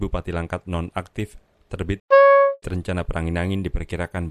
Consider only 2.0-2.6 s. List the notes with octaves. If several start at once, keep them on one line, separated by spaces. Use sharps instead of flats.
C#5